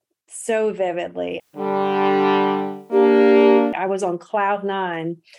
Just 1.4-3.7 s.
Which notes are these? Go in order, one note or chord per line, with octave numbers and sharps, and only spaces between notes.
D3 G3
A#3 D4 G4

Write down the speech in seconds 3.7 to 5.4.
I was on cloud nine